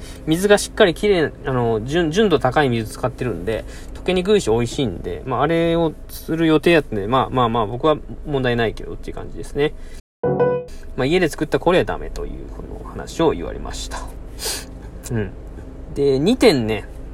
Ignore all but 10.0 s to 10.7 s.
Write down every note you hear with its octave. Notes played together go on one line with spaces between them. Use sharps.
D2 C#3 F#3 B4
B4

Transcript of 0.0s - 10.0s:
水がしっかりきれい、あの、純、純度高い水使ってるんで、溶けにくいし美味しいんで、まああれをする予定やったんで、まあまあまあ僕は問題ないけどっていう感じですね。